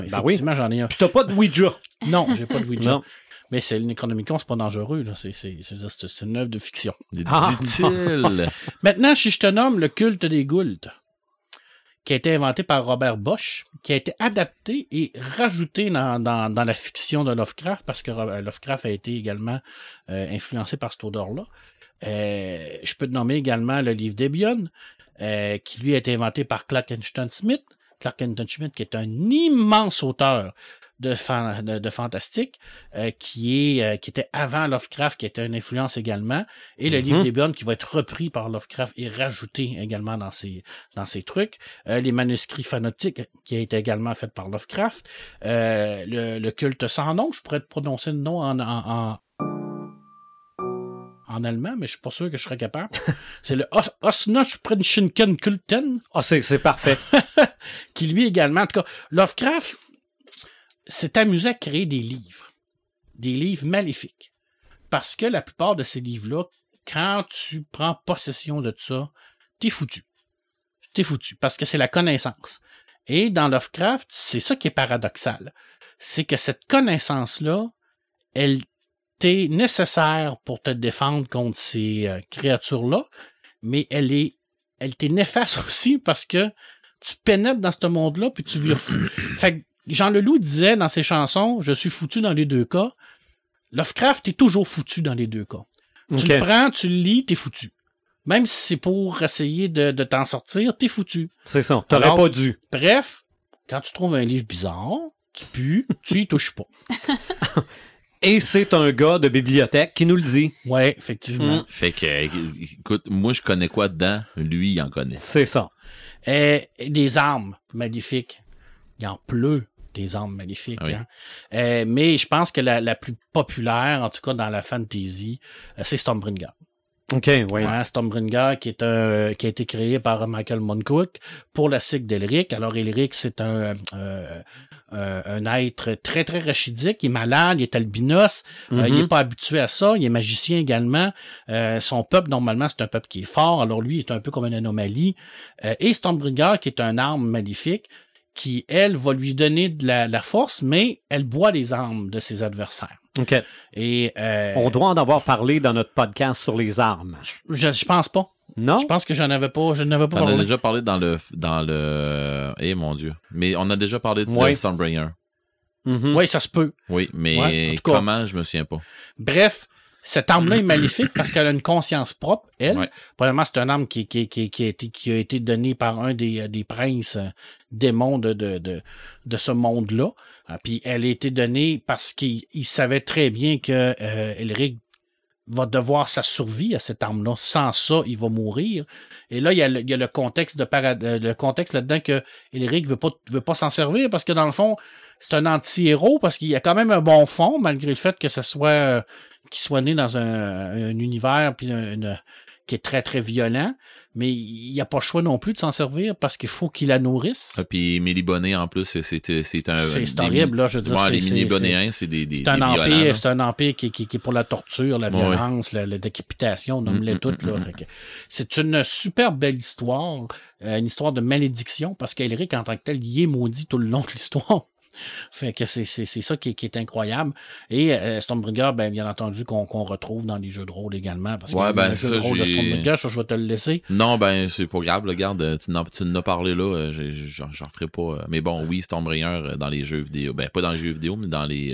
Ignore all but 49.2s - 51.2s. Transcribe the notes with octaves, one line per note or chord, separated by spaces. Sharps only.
D3 F3 G#3 D6
B2 F#3 D6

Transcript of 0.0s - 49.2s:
Ben oui. Effectivement, j'en ai un. Puis t'as pas de Ouija. Non, j'ai pas de Ouija. Non. Mais c'est le Necronomicon, c'est pas dangereux, là. C'est, une œuvre de fiction. Ah, Dit-il. Maintenant, si je te nomme le culte des Goulds, qui a été inventé par Robert Bosch, qui a été adapté et rajouté dans, dans, dans la fiction de Lovecraft, parce que Lovecraft a été également euh, influencé par cet auteur-là. Euh, je peux te nommer également le livre d'Ebion, euh, qui lui a été inventé par Clark Ashton Smith. Clark Ashton Smith, qui est un immense auteur de, fan- de, de fantastique, euh, qui est euh, qui était avant Lovecraft, qui était une influence également, et le Mhm. livre d'Ebion qui va être repris par Lovecraft et rajouté également dans ses dans ses trucs, Euh, les manuscrits phanotiques qui a été également fait par Lovecraft, Euh, le, le culte sans nom, je pourrais te prononcer le nom en, en, en,